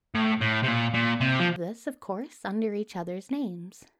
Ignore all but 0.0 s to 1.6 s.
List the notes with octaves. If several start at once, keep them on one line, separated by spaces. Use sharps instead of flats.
A2
A2
C3
A#2
A#2
C3
F3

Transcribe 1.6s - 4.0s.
this, of course, under each other's names.